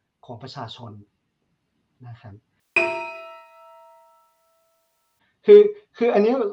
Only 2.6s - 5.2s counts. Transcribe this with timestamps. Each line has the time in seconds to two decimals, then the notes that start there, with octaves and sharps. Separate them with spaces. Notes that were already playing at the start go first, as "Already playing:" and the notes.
2.76 E5 A#5 D#7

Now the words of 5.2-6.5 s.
คือคืออันนี้